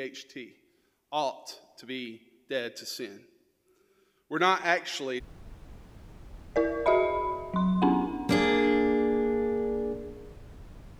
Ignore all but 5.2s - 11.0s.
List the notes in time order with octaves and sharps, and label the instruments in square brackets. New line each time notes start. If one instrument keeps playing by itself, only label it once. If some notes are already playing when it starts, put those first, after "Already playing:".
[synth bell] E4 A#4 D5
F#4 G#4 D#5 E5 B5
F#3 C6
B3 C#4 D4 E4 F#5
[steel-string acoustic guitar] A#3 D4 G#4